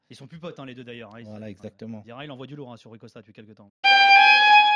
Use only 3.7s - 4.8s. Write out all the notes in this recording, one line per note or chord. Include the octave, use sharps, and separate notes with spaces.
G5
G#5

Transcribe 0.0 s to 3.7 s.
ils sont plus potes, hein, les deux d'ailleurs. hein, Voilà, exactement. Dira, il envoie du lourd hein, sur Rui Costa depuis quelques temps.